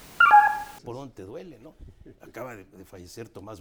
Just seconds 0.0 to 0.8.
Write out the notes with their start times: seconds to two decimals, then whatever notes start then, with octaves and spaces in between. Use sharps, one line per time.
0.20 F6
0.26 D6
0.31 G#5